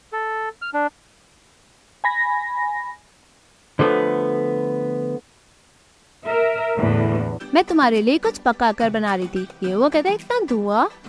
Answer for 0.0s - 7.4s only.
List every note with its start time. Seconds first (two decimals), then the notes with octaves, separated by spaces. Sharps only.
0.13 A4
0.62 F6
0.74 D4
2.04 G#5 B5 A#6
3.79 D3 F3 A3 B3
6.27 A#4 E5
6.77 E2 A2 D3 E3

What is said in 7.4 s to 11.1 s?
मैं तुम्हारे लिए कुछ पका कर बना रही थी। ये हुआ कहता है, इतना धुआँ?